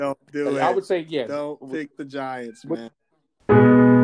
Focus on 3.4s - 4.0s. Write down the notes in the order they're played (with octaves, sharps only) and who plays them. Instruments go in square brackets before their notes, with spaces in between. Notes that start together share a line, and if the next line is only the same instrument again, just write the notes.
[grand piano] B2 G#3 B3 G#4